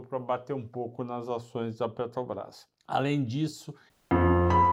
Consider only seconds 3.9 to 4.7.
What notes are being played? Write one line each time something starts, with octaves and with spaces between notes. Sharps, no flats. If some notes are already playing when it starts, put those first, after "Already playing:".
F2
B5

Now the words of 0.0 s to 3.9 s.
para bater um pouco nas ações da Petrobras. Além disso,